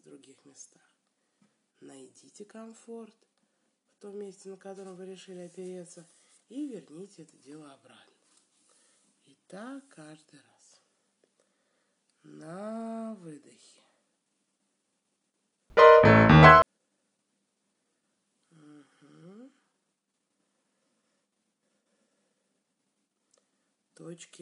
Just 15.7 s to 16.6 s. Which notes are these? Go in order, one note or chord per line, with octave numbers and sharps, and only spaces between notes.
A#4 B4 D5 D#5 C6
A1 A3
D#2
B4 E5 F#5 C6 F#6 G#6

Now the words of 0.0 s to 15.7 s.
других местах. Найдите комфорт в том месте, на котором вы решили опереться, и верните это дело обратно. И так каждый раз. На выдохе.